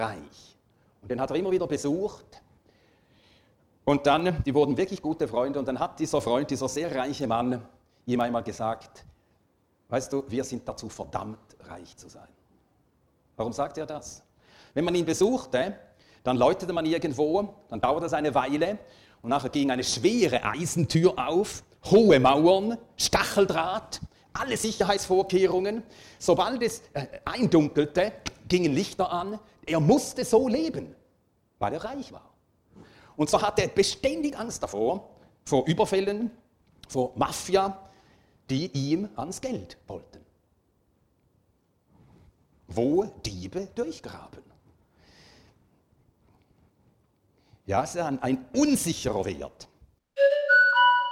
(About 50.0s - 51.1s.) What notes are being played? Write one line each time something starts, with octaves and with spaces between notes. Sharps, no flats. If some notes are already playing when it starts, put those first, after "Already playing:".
C#5
D5
F#6
B5